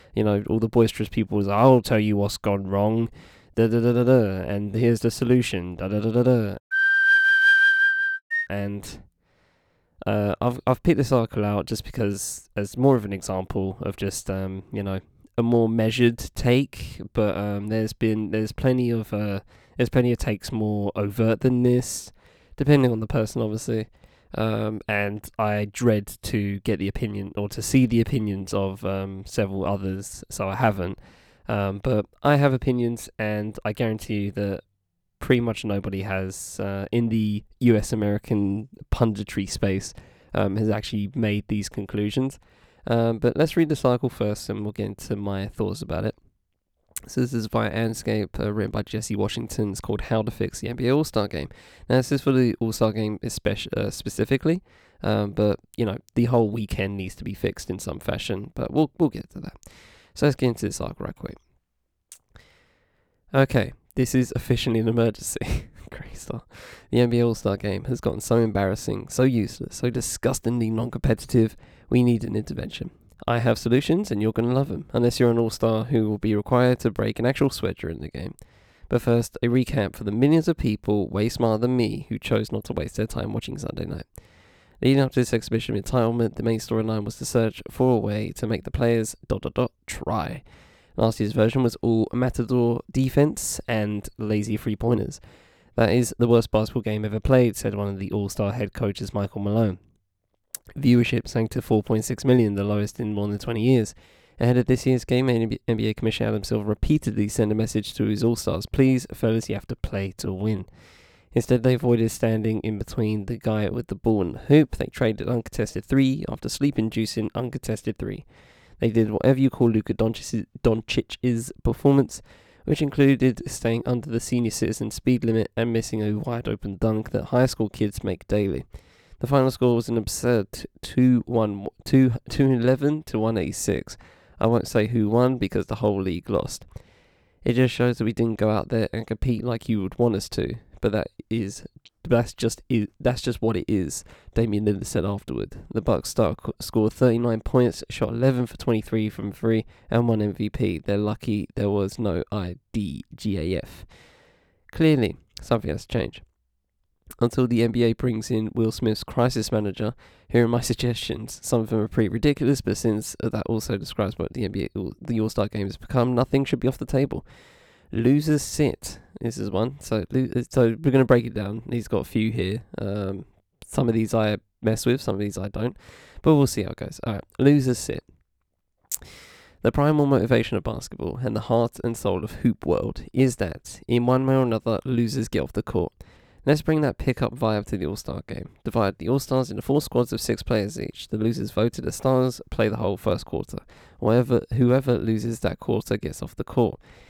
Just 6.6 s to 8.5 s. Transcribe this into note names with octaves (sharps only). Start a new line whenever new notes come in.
G6
A#6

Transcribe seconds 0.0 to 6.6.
you know all the boisterous people is, I'll tell you what's gone wrong. Da da da da da. And here's the solution. Da da da da da.